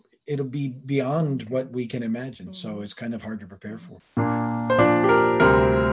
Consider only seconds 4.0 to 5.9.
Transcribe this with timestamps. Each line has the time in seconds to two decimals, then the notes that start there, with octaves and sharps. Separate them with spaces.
4.17 A#2 A#3 D4
4.70 C5
4.78 A#2 F3 D4 D5
5.04 G4
5.09 A#4
5.40 D2 C3 G3 C4 A#4